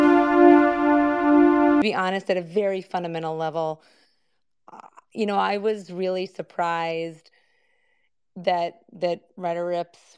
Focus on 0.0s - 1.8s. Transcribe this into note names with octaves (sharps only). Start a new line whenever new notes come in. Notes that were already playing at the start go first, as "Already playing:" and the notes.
Already playing: D4 F4
D4 F4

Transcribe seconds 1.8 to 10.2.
be honest, at a very fundamental level. Uh, you know, I was really surprised that that Ripps